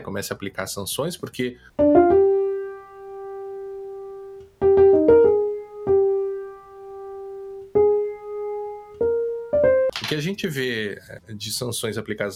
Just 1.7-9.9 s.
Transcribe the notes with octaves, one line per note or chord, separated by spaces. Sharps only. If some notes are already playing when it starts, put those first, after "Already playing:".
D4
F4
G4
G4
G4
D#4
A#4
G#4
G4
G#4
A#4
D5
C5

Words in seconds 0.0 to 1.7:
e comece a aplicar sanções, porque